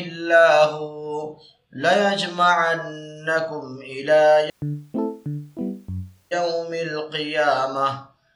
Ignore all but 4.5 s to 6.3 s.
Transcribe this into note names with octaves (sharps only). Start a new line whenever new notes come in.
D3
A3 C4 E4 A4
D3
G3 B3 E4
F#2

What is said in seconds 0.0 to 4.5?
إلا هو ليجمعنكم إلى